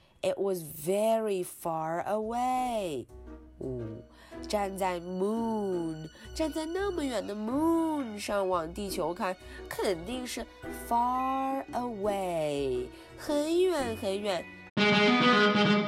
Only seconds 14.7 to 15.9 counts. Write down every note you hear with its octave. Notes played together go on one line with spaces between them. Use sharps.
G#3
G#3
B3
B3
G#3
G#3
G#3